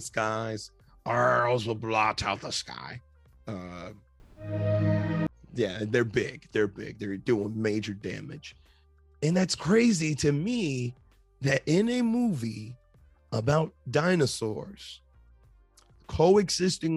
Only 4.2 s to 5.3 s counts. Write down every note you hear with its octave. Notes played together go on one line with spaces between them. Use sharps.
G#2 E3 D#4 D#5